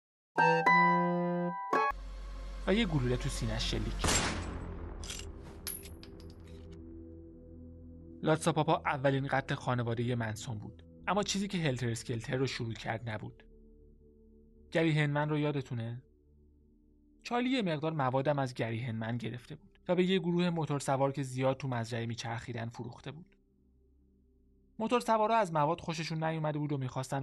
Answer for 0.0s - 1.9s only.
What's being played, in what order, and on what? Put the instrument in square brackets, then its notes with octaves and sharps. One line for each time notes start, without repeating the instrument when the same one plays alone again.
[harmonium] E3 A5 A#5 [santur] G5
[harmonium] F3 [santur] B5
[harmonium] A4 [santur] G#5 C#6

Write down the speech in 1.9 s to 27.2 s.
و یه گلوله تو سینش شلیک لاتسا پاپا اولین قتل خانواده منسون بود اما چیزی که هلتر اسکلتر رو شروع کرد نبود. گری هنمن رو یادتونه؟ چالی یه مقدار موادم از گری هنمن گرفته بود. و به یه گروه موتور سوار که زیاد تو مزرعه میچرخیدن فروخته بود. موتور سوارا از مواد خوششون نیومده بود و می‌خواستن